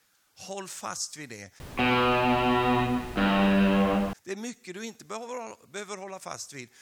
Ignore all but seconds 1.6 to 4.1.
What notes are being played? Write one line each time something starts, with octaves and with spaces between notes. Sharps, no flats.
B2
G2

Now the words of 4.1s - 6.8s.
Det är mycket du inte behöver, behöver hålla fast vid.